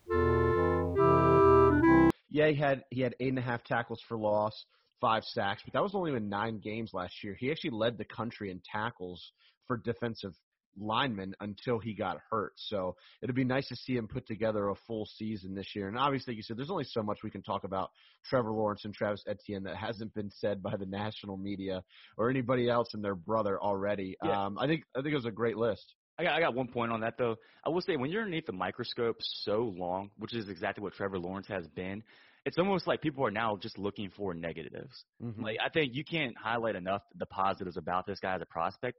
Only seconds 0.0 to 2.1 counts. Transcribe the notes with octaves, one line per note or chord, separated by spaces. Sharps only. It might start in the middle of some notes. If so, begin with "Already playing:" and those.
E2 B2 F4 A4
F2 E3
F2 C3 E3 E4 G4
E2 B2
D4
C2 C3 E3 C4 E4